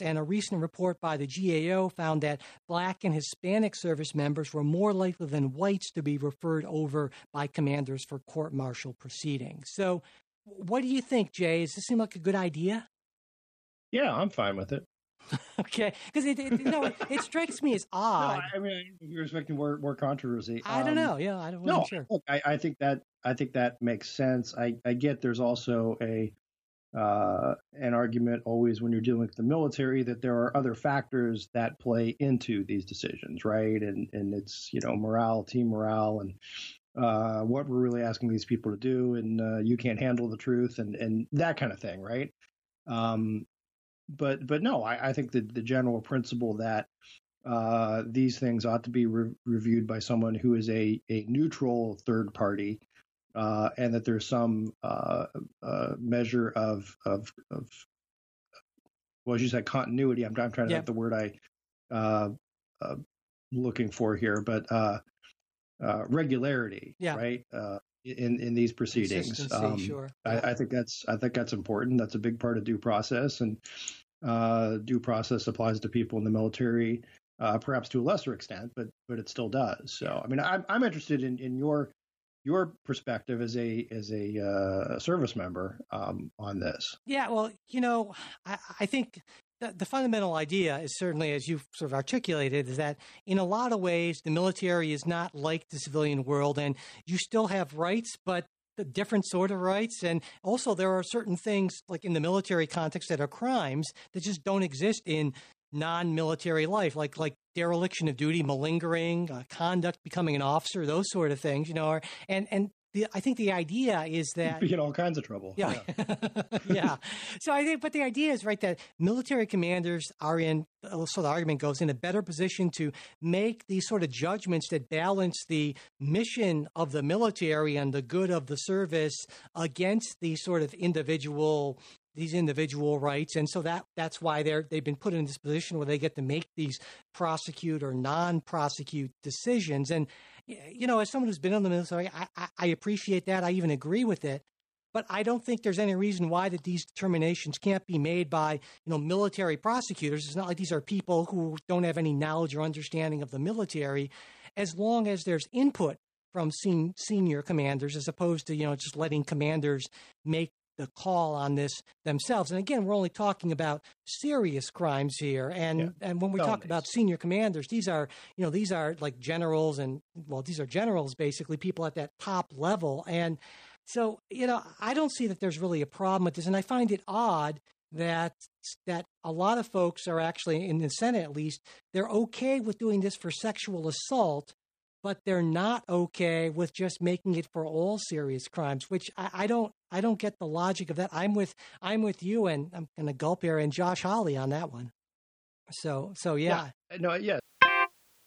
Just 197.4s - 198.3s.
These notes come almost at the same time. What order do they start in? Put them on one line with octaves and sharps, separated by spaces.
C5 F4 G4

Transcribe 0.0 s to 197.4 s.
And a recent report by the GAO found that black and Hispanic service members were more likely than whites to be referred over by commanders for court martial proceedings. So, what do you think, Jay? Does this seem like a good idea? yeah, I'm fine with it. Okay, because it, it, you know, it, it strikes me as No, odd. I mean, you're expecting more more controversy. I don't Um, know. Yeah, I don't. No, sure. look, I, I think that I think that makes sense. I, I get there's also a uh, an argument always when you're dealing with the military that there are other factors that play into these decisions, right? And and it's you know morale, team morale, and uh, what we're really asking these people to do, and uh, you can't handle the truth, and and that kind of thing, right? Um, but but no, I, I think that the general principle that uh, these things ought to be re- reviewed by someone who is a, a neutral third party, uh, and that there's some uh, uh, measure of, of of well, as you said, continuity. I'm, I'm trying to Yeah. think the word I uh, uh, looking for here, but uh, uh, regularity, Yeah. right? Uh, in in these proceedings, Um, sure. I, I think that's I think that's important. That's a big part of due process, and uh, due process applies to people in the military, uh, perhaps to a lesser extent, but but it still does. So, I mean, I'm I'm interested in, in your your perspective as a as a uh, service member um, on this. Yeah, well, you know, I, I think the, fundamental idea is certainly, as you've sort of articulated, is that in a lot of ways, the military is not like the civilian world, and you still have rights, but the different sort of rights. And also, there are certain things, like in the military context, that are crimes that just don't exist in non-military life, like like dereliction of duty, malingering, uh, conduct, becoming an officer, those sort of things. You know, are, and and the, I think the idea is that You get all kinds of trouble. yeah. yeah. So I think, but the idea is right that military commanders are in, so the argument goes, in a better position to make these sort of judgments that balance the mission of the military and the good of the service against these sort of individual these individual rights. And so that that's why they're they've been put in this position where they get to make these prosecute or non-prosecute decisions. And you know as someone who's been in the military I, I, I appreciate that. I even agree with it. But I don't think there's any reason why that these determinations can't be made by you know military prosecutors. It's not like these are people who don't have any knowledge or understanding of the military, as long as there's input from sen- senior commanders, as opposed to you know just letting commanders make the call on this themselves. And again, we're only talking about serious crimes here. And Yeah. and when we talk about senior commanders, these are you know these are like generals and well these are generals basically people at that top level and so you know, I don't see that there's really a problem with this, and I find it odd that that a lot of folks are actually in the Senate, at least, they're okay with doing this for sexual assault, but they're not okay with just making it for all serious crimes. Which I, I don't, I don't get the logic of that. I'm with, I'm with you, and I'm to gulp here, and Josh Hawley on that one. So, so yeah, yeah. no, yeah.